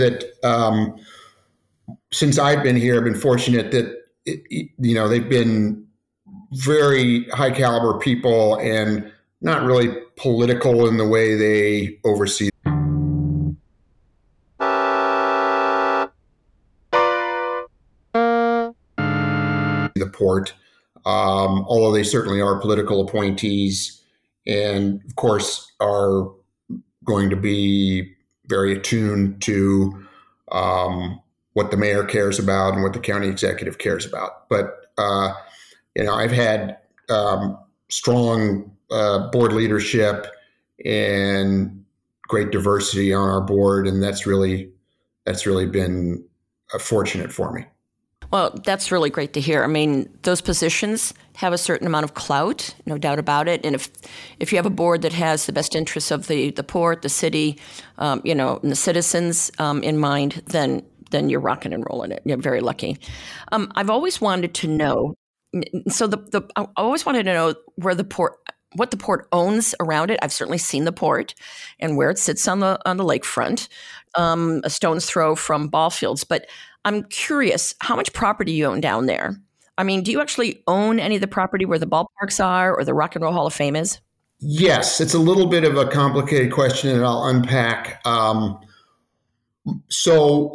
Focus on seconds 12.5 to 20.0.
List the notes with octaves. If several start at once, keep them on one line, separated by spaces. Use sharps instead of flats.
E2 D3 D4
C#4 G4 A#4 B4 E5 A5
F4 B4 D5 A#5 C6 D6
A#3
G#2 D3 F5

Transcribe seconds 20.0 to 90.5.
the port. Um, although they certainly are political appointees, and of course are going to be very attuned to um, what the mayor cares about and what the county executive cares about. But uh, you know, I've had um, strong uh, board leadership and great diversity on our board, and that's really that's really been uh, fortunate for me. Well, that's really great to hear. I mean, those positions have a certain amount of clout, no doubt about it. And if if you have a board that has the best interests of the the port, the city, um, you know, and the citizens um, in mind, then then you're rocking and rolling it. You're very lucky. Um, I've always wanted to know. So the the I always wanted to know where the port what the port owns around it. I've certainly seen the port and where it sits on the on the lakefront, um, a stone's throw from ball fields. But I'm curious, how much property you own down there? I mean, do you actually own any of the property where the ballparks are or the Rock and Roll Hall of Fame is? Yes, it's a little bit of a complicated question, and I'll unpack. Um, so